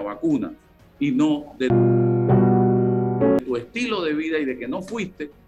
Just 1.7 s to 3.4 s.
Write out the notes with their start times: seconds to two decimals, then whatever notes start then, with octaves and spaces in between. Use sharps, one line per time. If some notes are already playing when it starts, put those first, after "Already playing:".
Already playing: B2 G3 F4
2.29 B2 G3 F#4
3.20 F#3 A3 C#4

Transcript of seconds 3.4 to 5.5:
tu estilo de vida y de que no fuiste